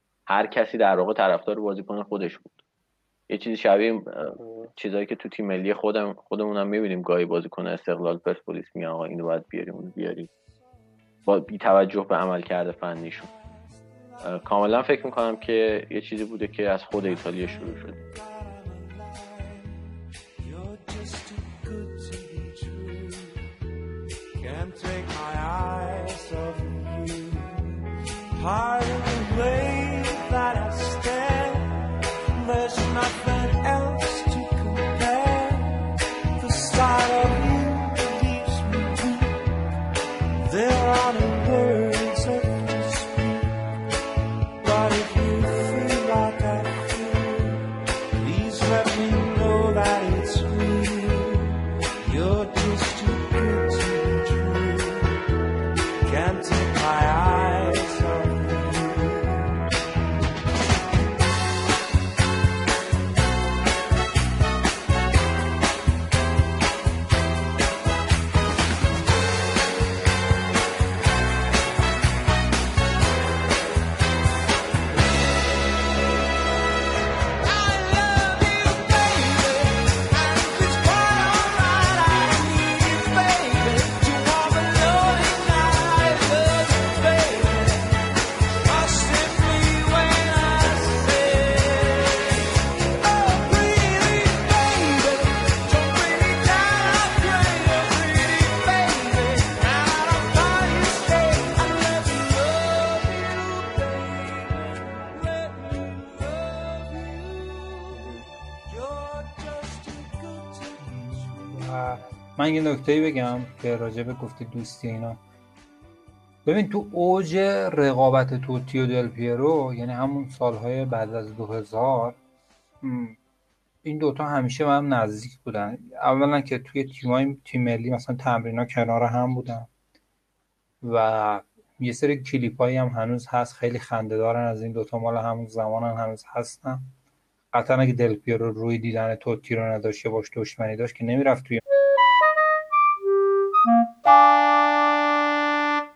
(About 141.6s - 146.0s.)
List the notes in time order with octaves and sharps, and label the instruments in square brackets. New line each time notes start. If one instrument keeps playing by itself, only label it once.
[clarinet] C#5
B5
D#5
D#5
D6
G4
D#6
A#3
[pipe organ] D4 [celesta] F5 G#5 D6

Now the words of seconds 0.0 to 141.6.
هر کسی در واقع طرفدار بازیکن خودش بود. یه چیزی شبیه چیزایی که تو تیم ملی خودم خودمونم می‌بینیم. گاهی بازیکن استقلال پرسپولیس میگن آقا اینو باید بیاریم اونو بیاریم. با بی توجه به عمل کرده فنیشون. کاملا فکر می‌کنم که یه چیزی بوده که از خود ایتالیا شروع شده. Hard in the way that I stand There's nothing else Can't take من یه نکته بگم که راجع به گفتی دوستی اینا. ببین تو اوج رقابت توتی و دل پیرو یعنی همون سالهای بعد از 2000 م، این دوتا همیشه به هم نزدیک بودن. اولا که توی تیمای تیم ملی مثلا تمرینا کنار هم بودن و یه سری کلیپ هم هنوز هست خیلی خنده دارن از این دوتا مال همون زمان هنوز هستن. قطعا اگه دل پیرو روی دیدن توتی رو نداشت باش دشمنی داشت که نمی‌رفت توی